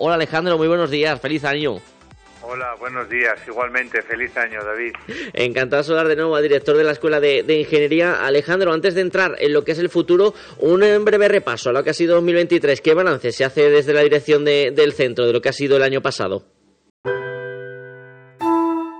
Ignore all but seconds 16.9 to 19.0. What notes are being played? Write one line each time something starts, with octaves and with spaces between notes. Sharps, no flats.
C3 B4 G6
E4 A5